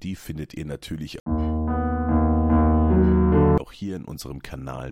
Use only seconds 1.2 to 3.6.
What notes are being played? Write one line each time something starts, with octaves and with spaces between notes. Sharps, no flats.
D#2
B3
D#2
D#2
F#3
D3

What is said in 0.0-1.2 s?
die findet ihr natürlich